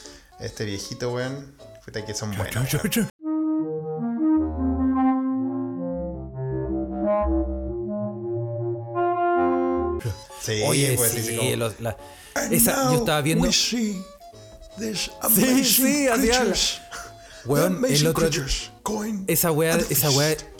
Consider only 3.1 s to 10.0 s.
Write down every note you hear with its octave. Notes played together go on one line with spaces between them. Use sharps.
D#4
D#4
D#3
D#3
A#3
D#4
D#2
C4
C4
C4
C4
A#2
C4
F3
C2
C3
C3
C2
C2
C2
G#3
C2
C2
A#2
G#3
A#2
A#2
A#2
A#2
A#2
F4
F4
C4
F4
D#2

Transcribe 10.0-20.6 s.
Sí, Oye, pues, sí, sí, los- la- esa, yo estaba viendo. We see these Sí, amazing sí, creatures. Weón, amazing el otro- Esa the esa wea,